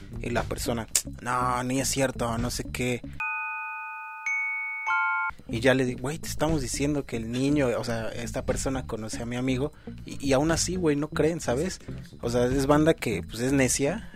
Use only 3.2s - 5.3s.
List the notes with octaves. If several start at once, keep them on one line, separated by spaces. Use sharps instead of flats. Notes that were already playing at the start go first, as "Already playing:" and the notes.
Already playing: A5 D#6 F#6 D#7
C#7
A5 C6 F6 C#7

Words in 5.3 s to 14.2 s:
Y ya le digo, güey, te estamos diciendo que el niño, o sea, esta persona conoce a mi amigo. Y, y aún así, güey, no creen, ¿sabes? O sea, es banda que pues es necia.